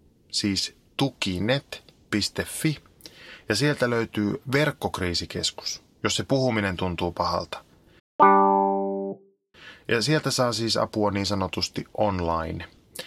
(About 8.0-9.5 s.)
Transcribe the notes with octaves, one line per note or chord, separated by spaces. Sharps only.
G3 D4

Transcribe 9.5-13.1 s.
Ja sieltä saa siis apua niin sanotusti online.